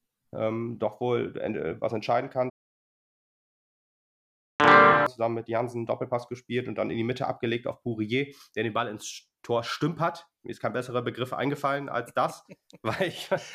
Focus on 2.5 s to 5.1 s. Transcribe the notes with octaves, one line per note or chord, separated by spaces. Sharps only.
A#2 D3 G3 C4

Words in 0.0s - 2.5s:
ähm, doch wohl äh, was entscheiden kann.